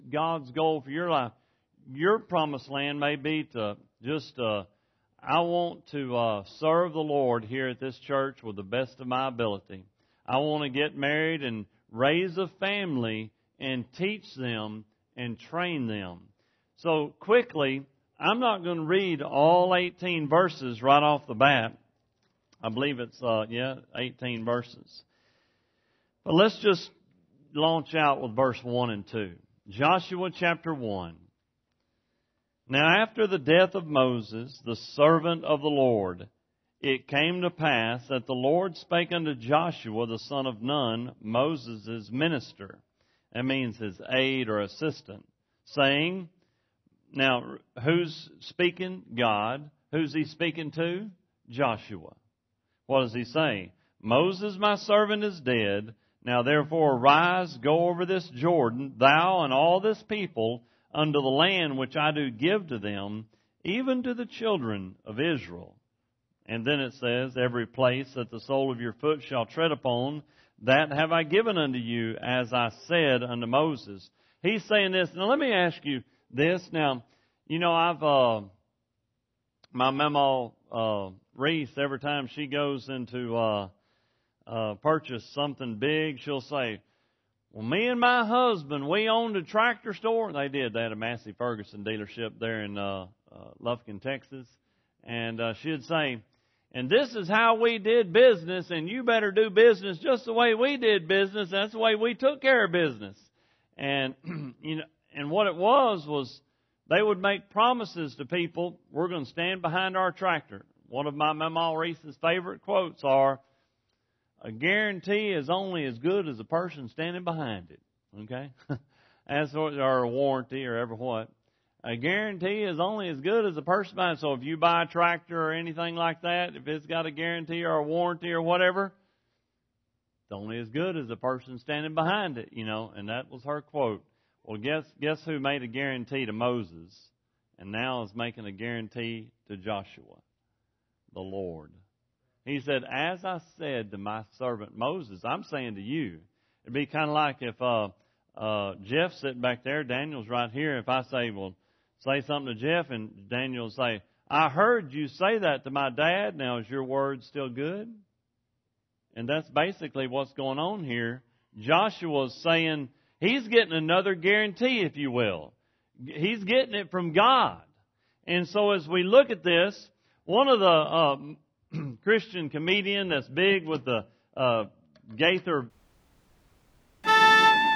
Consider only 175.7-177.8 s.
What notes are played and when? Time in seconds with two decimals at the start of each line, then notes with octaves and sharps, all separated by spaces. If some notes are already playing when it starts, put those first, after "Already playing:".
177.07 A4 A5